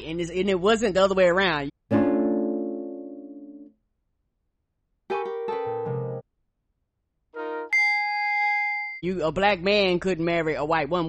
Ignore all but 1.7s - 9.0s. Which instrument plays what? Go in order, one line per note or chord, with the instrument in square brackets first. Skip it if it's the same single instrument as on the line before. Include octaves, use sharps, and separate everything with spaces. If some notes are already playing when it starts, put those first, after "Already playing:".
[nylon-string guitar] A3 C#4 D4 F4
[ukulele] G4 A4 G#5 [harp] A#4 B5 C#6
[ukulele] G4
[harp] C#4 G5 D#6 [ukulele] A4 B4
[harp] A#2
C3 F3 G#3
[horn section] D#4 F4 A#4
[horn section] G#5 [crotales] C7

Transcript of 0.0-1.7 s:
And, and it wasn't the other way around.